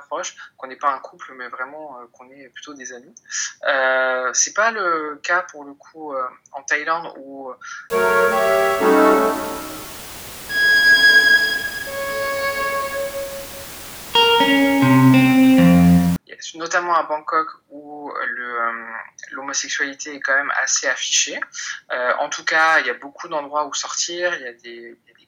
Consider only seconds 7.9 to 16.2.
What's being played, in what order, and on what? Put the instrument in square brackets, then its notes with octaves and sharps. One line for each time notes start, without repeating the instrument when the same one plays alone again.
[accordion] F#3 A3 A#4 C#5
G4 C#5 E5
G3 A3 C#4 D#4 F#4 A4
[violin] G#6
C#5
[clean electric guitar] A#4
C#4
C3
C4
F2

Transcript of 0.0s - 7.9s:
proches, qu'on n'est pas un couple, mais vraiment euh, qu'on est plutôt des amis. Euh, c'est pas le cas pour le coup euh, en Thaïlande où